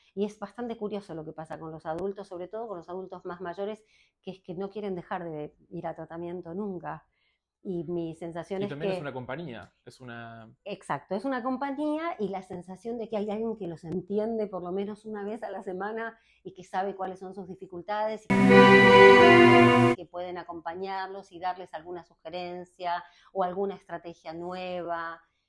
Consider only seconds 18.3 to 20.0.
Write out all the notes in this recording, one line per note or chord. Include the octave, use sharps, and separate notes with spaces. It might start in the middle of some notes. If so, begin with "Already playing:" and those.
Already playing: C3 G3 B3
G4 B4
B2 B3 G4 B4
F4